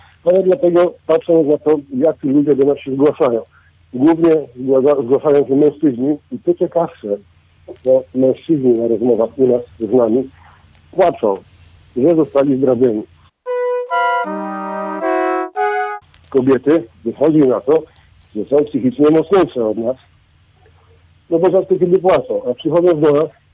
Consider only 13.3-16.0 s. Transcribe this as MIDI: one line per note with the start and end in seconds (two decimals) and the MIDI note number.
13.46 13.82 71
13.89 14.22 71
13.89 14.22 72
13.89 14.22 77
13.89 14.22 83
14.24 14.96 55
14.24 14.96 63
15.01 15.42 64
15.01 15.42 66
15.01 15.42 72
15.01 15.42 76
15.56 15.94 68
15.56 15.94 78